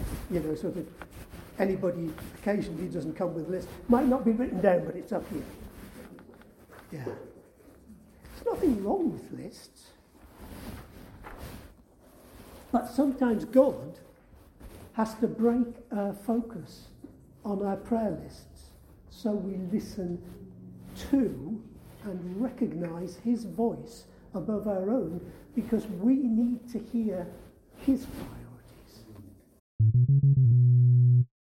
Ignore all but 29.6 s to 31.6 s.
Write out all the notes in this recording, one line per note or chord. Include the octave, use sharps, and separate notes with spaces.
A2
B2
C#3
C#3
C3
A#2
B2